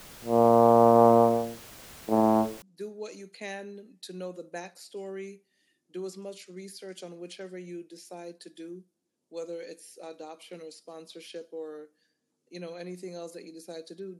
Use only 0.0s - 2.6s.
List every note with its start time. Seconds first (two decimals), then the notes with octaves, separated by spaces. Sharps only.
0.25 A#2
2.09 A2